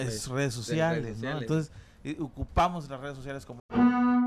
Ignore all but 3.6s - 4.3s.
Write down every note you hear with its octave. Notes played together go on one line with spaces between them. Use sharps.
B3